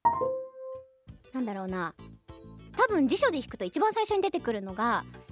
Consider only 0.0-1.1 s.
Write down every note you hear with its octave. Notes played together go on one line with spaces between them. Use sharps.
A#5
C6
C5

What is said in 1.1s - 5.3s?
なんだろうな、多分辞書で引くと一番最初に出てくるのが、